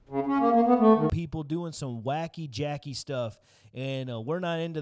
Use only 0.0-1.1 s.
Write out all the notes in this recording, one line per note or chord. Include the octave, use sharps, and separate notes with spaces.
C#3
C#4
A#3
A#3
B3
A3
D#3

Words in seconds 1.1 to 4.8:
people, doing some wacky jacky stuff. And uh, we're not into